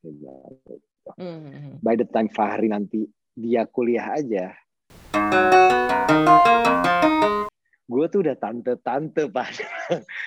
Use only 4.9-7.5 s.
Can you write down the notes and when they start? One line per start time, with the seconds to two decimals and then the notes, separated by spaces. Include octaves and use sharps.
5.14 G#2
5.32 F#3
5.52 F#4
5.70 B3
5.89 F#2
6.09 D#3
6.26 F4
6.45 A#3
6.65 F2
6.84 F3
7.02 D#4
7.22 G#3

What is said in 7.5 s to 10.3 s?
gue tuh udah tante-tante pak.